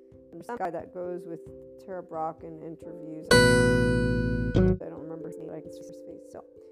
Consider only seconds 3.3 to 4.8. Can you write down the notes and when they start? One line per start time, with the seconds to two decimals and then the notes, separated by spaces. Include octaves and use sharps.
3.31 A1 B2 B4
4.55 G#1 D#3 F#3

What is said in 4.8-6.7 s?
I don't remember his name, but I can see his face. So,